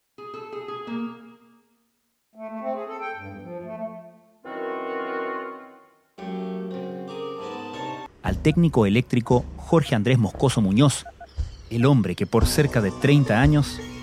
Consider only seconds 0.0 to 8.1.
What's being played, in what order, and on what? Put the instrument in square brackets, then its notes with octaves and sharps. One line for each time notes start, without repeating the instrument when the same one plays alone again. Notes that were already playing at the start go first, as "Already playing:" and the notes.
[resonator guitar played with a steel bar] G#4
A4
G#4
G#4
A#3
[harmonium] A3
A3
C4
G#4
A4
G5
G2
E2
F3
A3
[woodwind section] F#2 D#3 E3 C4 F4 F#4
[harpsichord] F#2 [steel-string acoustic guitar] A3 G4 [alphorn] A#3
[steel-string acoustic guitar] C#3 C4 [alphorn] F#4
[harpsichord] G4 G#4 [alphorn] A#4
[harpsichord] G#2 G#3 B3 [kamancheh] A5
[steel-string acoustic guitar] C3 D#4 [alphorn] D4 [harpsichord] A#4 C#5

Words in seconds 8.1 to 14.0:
al técnico eléctrico Jorge Andrés Moscoso Muñoz, el hombre que por cerca de 30 años